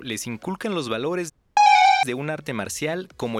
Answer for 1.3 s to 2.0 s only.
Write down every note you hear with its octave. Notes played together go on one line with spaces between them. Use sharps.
G#5
G5
F#5
G5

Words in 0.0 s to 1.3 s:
les inculcan los valores